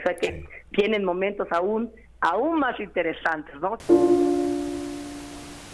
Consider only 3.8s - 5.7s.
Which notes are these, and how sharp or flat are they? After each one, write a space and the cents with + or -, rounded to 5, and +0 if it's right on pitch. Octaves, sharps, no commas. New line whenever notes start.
D4 -25 F4 +15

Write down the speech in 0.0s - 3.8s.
O sea que tienen momentos aún aún más interesantes, ¿no?